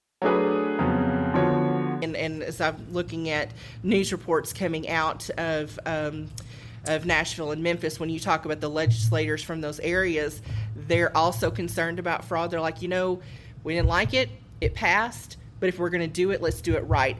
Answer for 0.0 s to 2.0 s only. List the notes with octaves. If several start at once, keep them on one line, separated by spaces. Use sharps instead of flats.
F#3 A3 D4 G#4 B4
F2 C#3 F#3 B3
D3 F3 B3 F#4 C#5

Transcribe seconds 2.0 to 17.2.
And, and as I'm looking at news reports coming out of, um, of Nashville and Memphis, when you talk about the legislators from those areas, they're also concerned about fraud. They're like, you know, we didn't like it, it passed. But if we're going to do it, let's do it right.